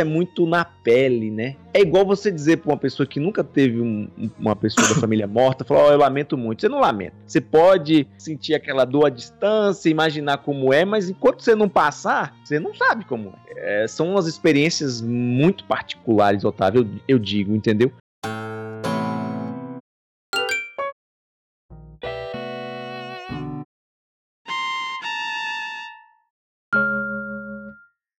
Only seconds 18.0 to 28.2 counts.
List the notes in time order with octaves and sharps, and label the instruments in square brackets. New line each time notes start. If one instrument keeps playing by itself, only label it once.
[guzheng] A2 [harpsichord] G5
[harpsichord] A1 C#5 [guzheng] C3 E3 B3
[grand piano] G4 A4 B4 [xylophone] F6 F7
[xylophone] G6 D7 [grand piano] G7
[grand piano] C#5 C#6
[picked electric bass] A#1 D#3
[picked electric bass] C2 B2 [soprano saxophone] G4 [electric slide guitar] B4 D5 E5
[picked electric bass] C3 A3 B3 [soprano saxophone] F#4
[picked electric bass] A#1 E3 [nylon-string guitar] B2 D3
[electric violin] A#5 C6
A5 A#5
[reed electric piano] C2 G#3 C#5 [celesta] F6